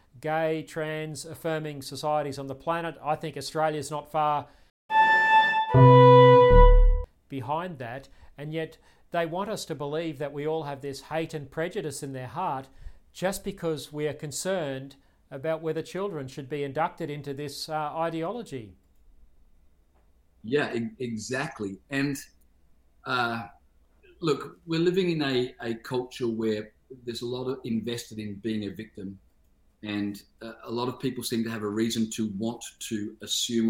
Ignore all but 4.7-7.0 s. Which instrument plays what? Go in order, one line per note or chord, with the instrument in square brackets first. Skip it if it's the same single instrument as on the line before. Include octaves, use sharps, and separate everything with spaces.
[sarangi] A5
[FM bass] C3 [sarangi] B4
[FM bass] D1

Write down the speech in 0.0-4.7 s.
gay, trans affirming societies on the planet. I think Australia is not far